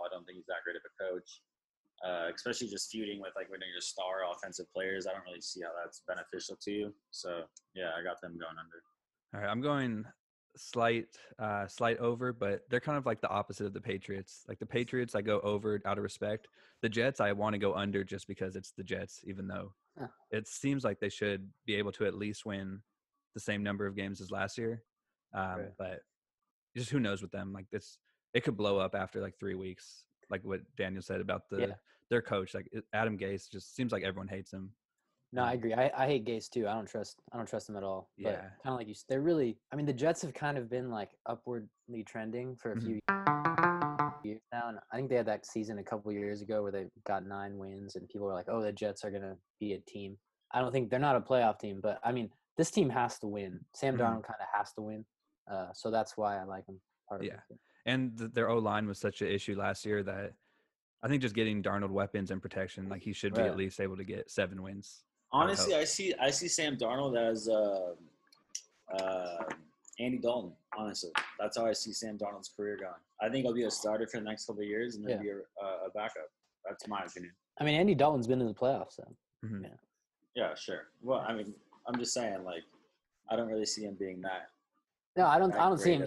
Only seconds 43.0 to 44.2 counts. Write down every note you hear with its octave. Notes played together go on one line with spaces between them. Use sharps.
G3
D3
E3
E3
F3
D3
D3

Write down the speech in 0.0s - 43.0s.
I don't think he's that great of a coach uh, especially just feuding with like one of your star offensive players. I don't really see how that's beneficial to you. So yeah, I got them going under. All right, I'm going slight uh slight over, but they're kind of like the opposite of the Patriots. Like the Patriots I go over out of respect. The Jets I want to go under just because it's the Jets even though Huh. it seems like they should be able to at least win the same number of games as last year. Um Right. but just who knows with them like this it could blow up after like 3 weeks like what Daniel said about the Yeah. their coach like Adam Gase just seems like everyone hates him. No, I agree. I, I hate Gase too. I don't trust. I don't trust them at all. But Yeah. kind of like you, they're really. I mean, the Jets have kind of been like upwardly trending for a few Mhm.